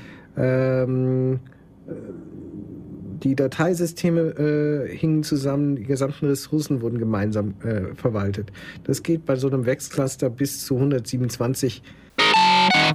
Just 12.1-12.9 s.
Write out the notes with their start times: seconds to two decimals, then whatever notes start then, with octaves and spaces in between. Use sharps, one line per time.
12.19 G#4 A#4
12.34 F#3 A5
12.71 D#3 F#5